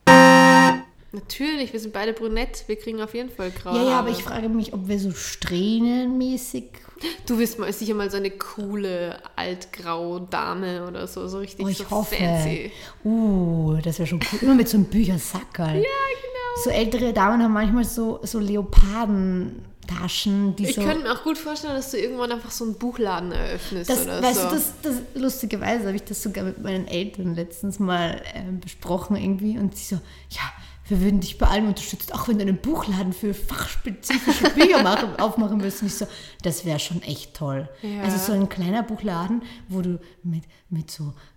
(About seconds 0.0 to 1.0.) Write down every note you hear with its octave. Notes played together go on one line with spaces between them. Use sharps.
F3 C4 A#5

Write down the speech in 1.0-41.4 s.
Natürlich, wir sind beide brünett, wir kriegen auf jeden Fall graue Ja, ja, aber ich frage mich, ob wir so strähnenmäßig. Du wirst mal sicher mal so eine coole altgrau Dame oder so, so richtig Oh, ich so hoffe. fancy. Uh, das wäre schon cool. Immer mit so einem Büchersackerl. Ja, genau. So ältere Damen haben manchmal so, so Leopardentaschen, die Ich so. könnte mir auch gut vorstellen, dass du irgendwann einfach so einen Buchladen eröffnest Das, oder weißt so. du, das, das lustigerweise habe ich das sogar mit meinen Eltern letztens mal ähm, besprochen irgendwie und sie so, ja, wir würden dich bei allem unterstützen, auch wenn du einen Buchladen für fachspezifische Bücher machen, aufmachen. Und ich so, das wäre schon echt toll. Ja. Also so ein kleiner Buchladen, wo du mit, mit so